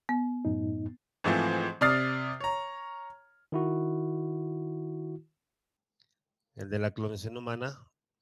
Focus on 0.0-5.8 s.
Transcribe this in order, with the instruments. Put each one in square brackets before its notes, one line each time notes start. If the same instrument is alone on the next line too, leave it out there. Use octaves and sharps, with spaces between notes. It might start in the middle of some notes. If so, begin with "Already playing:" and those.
[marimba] B3
[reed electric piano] F#2 A2 D#4
[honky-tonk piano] G#2 E3 F3 A3 C4
C3 D5 D#6 F6 A6 C7
C#5 A#5
[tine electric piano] D#3 E4 F#4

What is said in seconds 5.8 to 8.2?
El de la clonación humana.